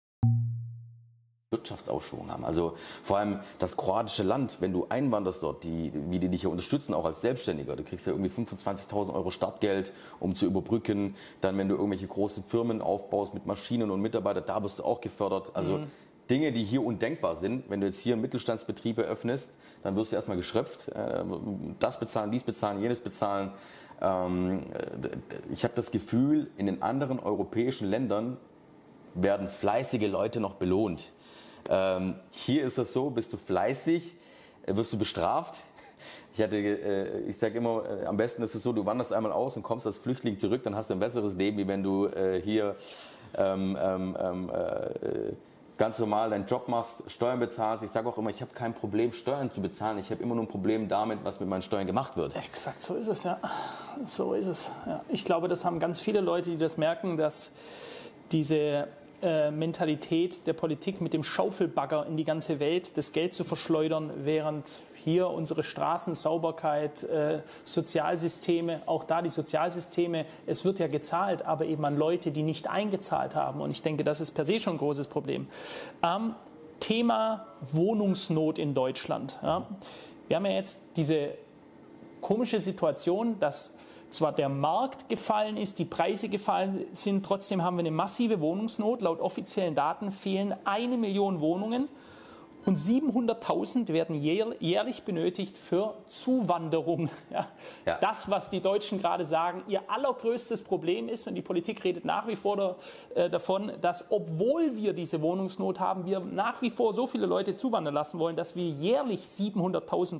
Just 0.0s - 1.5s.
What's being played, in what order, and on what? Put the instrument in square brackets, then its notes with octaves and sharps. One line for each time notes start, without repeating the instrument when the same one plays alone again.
[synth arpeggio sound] A#2